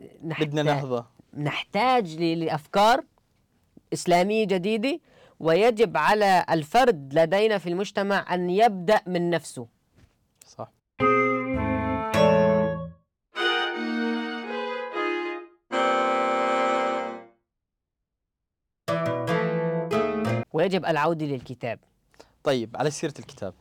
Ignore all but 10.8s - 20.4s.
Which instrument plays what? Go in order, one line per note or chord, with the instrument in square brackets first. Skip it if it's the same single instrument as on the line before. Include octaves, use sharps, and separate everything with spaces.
[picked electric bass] B2 [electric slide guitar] C4 [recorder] G#4
[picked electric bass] D#2 G#2 [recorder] A3
[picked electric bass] E2 A2 [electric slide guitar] G#3 E4 A4 [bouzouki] C#5
[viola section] F4 G#4 A#4 D#5 F#5 G5
A#3 D#4 F#5
G#4 B4 C5
D#4 F4 G#4 D#5
[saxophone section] A#2 G3 B3 C4
[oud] E3 D5
B2
E3 F3 A3
D#2 A3 G#4
A#2 C4 F4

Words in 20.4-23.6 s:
ويجب العودة للكتاب. طيب على سيرة الكتاب.